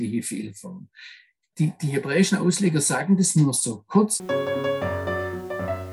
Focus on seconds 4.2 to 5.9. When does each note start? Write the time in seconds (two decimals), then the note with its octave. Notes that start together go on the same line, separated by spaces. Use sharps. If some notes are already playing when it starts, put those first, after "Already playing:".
Already playing: F#3
4.29 C#3 C#5
4.47 C#5
4.55 C#3
4.64 C#5
4.81 F#2 D5
5.06 F#3 D5
5.33 F#3
5.50 D5
5.59 F#2
5.68 E5